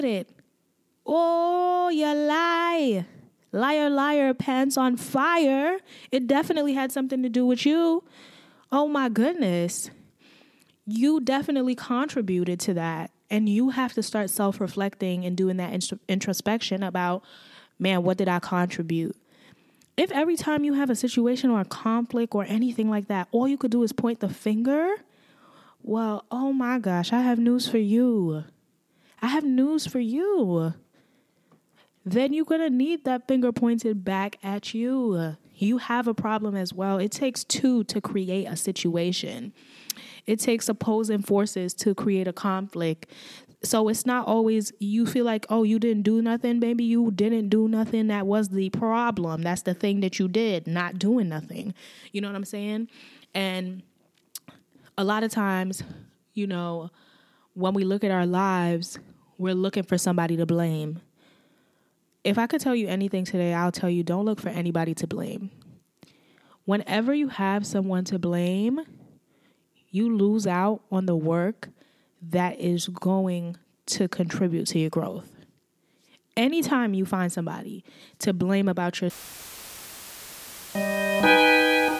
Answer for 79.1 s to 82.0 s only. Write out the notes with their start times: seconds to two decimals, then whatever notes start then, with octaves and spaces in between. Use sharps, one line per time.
80.75 G3 D#5
81.23 D#4 B4 G5 G#5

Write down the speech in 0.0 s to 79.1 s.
it. Oh, you lie. Liar, liar, pants on fire. It definitely had something to do with you. Oh my goodness. You definitely contributed to that. And you have to start self reflecting and doing that introspection about, man, what did I contribute? If every time you have a situation or a conflict or anything like that, all you could do is point the finger, well, oh my gosh, I have news for you. I have news for you. Then you're going to need that finger pointed back at you. You have a problem as well. It takes two to create a situation. It takes opposing forces to create a conflict. So it's not always you feel like, oh, you didn't do nothing, baby. You didn't do nothing. That was the problem. That's the thing that you did, not doing nothing. You know what I'm saying? And a lot of times, you know, when we look at our lives, we're looking for somebody to blame. If I could tell you anything today, I'll tell you don't look for anybody to blame. Whenever you have someone to blame, you lose out on the work that is going to contribute to your growth. Anytime you find somebody to blame about your